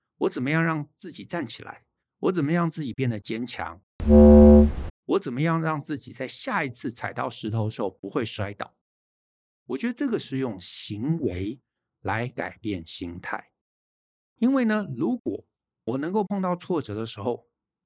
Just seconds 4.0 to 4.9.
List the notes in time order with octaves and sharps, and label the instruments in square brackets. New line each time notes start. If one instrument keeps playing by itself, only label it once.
[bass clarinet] D2